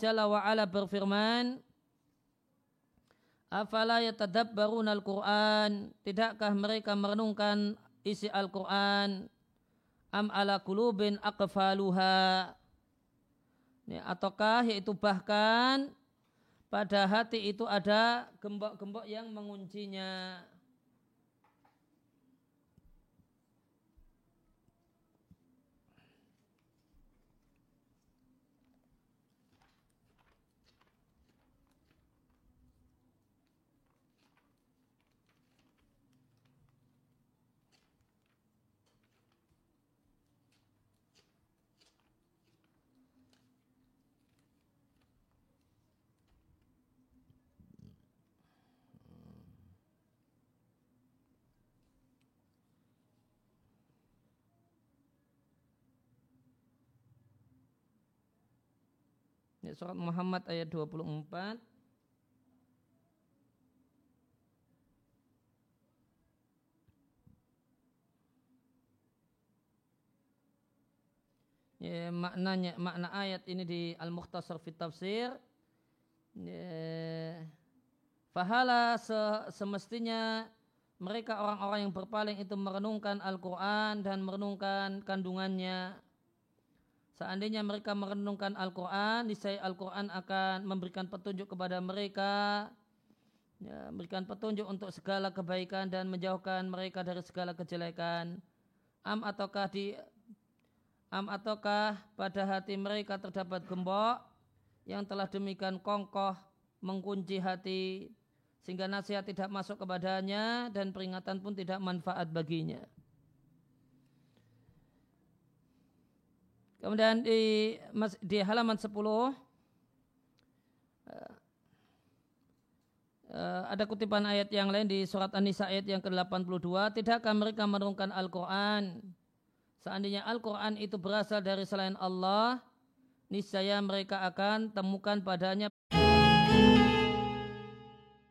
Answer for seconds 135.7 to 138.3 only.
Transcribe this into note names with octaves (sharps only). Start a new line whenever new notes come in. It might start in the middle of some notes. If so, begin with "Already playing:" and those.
D#2 C#3 E3 A3 G#4
C#2 B2 G#3 B3 A4
G#4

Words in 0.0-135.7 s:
jalla wa ala berfirman, Afala yatadabbarun al-Quran? Tidakkah mereka merenungkan isi Al-Quran? Am ala kulubin aqfaluha? Ya, Ataukah yaitu bahkan pada hati itu ada gembok-gembok yang menguncinya. Ya, surat Muhammad ayat 24. Ya, maknanya makna ayat ini di Al-Mukhtasar fit Tafsir ya, Fahala se semestinya mereka orang-orang yang berpaling itu merenungkan Al-Quran dan merenungkan kandungannya Seandainya mereka merenungkan Al-Quran, niscaya Al-Quran akan memberikan petunjuk kepada mereka, ya, memberikan petunjuk untuk segala kebaikan dan menjauhkan mereka dari segala kejelekan. Am ataukah di am ataukah pada hati mereka terdapat gembok yang telah demikian kongkoh mengunci hati sehingga nasihat tidak masuk kepadanya dan peringatan pun tidak manfaat baginya. Kemudian di di halaman 10 uh, uh, ada kutipan ayat yang lain di surat An-Nisa ayat yang ke-82, tidakkah mereka menurunkan Al-Qur'an? Seandainya Al-Qur'an itu berasal dari selain Allah, niscaya mereka akan temukan padanya